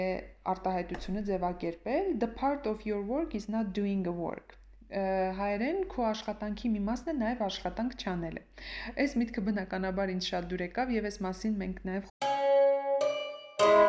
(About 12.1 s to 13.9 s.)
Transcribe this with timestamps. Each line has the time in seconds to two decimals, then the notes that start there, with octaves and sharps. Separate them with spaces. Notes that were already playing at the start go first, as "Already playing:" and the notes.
12.22 C#4
13.01 D5
13.59 G#3 E4